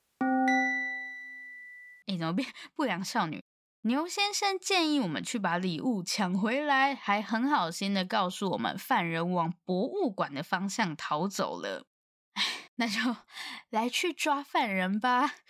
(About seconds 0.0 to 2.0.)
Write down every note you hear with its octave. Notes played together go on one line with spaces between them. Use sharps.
C4
B6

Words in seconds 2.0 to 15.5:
诶，怎么变不良少女？牛先生建议我们去把礼物抢回来，还很好心的告诉我们，犯人往博物馆的方向逃走了。唉，那就来去抓犯人吧。